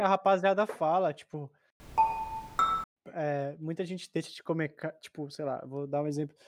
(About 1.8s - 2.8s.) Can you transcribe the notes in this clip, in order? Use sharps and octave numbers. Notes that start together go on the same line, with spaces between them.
A5
E6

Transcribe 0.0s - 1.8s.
que a rapaziada fala, tipo,